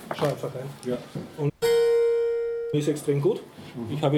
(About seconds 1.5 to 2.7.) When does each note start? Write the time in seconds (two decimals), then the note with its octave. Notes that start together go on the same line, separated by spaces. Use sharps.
1.62 A#4 F#5 G#5 A#5 C6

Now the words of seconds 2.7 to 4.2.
ist extrem gut. Ich habe